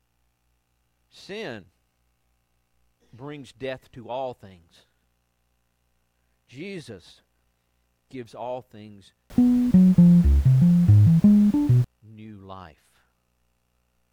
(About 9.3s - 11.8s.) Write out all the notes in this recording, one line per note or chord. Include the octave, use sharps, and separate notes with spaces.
B3
F#3
F3
C#2
C3
F3
G#2
E3
G#3
D4
B2